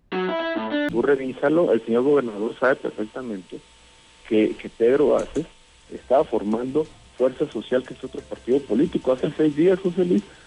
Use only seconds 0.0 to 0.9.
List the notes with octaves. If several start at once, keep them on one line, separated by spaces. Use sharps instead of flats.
F#3
E4
E4
A2
D4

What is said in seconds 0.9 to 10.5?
Tú revísalo, el señor gobernador sabe perfectamente que, que Pedro Aces estaba formando Fuerza Social, que es otro partido político. Hace seis días, José Luis,